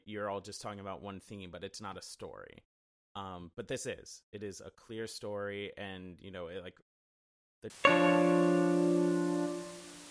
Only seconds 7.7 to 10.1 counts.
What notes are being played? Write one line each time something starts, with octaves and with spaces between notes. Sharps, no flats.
F3 D4 C#5